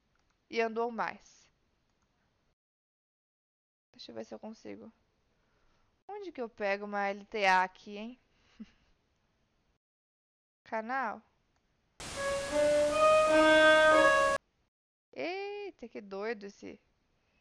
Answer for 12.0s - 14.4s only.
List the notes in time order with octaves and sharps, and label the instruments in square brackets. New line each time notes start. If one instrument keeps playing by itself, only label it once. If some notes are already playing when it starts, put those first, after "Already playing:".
[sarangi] C#5
D4
D#5
D#4
C#5